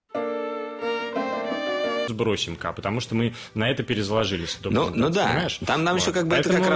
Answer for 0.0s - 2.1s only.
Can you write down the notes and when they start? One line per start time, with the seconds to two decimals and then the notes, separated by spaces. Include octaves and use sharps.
0.15 A#3 D4 A4
0.82 A#3 A#4
0.99 A#3
1.16 A3 C4 C5
1.33 A#3 D4
1.50 C4 D#4 D5
1.66 D4 F#4
1.84 A#3 D4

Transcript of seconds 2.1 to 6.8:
сбросим-ка, потому что мы на это перезаложились. Ну, ну да, понимаешь? там, там Вот. еще как бы это как Поэтому